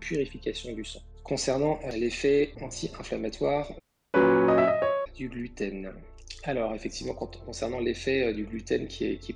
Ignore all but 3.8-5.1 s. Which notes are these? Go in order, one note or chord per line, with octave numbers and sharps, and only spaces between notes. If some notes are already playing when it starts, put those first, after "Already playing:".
A#2 F#3 C#4 B4
D#5
E5
D#5
C#5